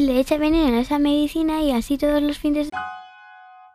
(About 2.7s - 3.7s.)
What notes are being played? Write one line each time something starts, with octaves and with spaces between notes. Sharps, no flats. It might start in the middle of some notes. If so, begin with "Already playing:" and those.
F#5 G#5 C6 D#6 F#6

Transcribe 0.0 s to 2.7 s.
le echa veneno a esa medicina y así todos los fines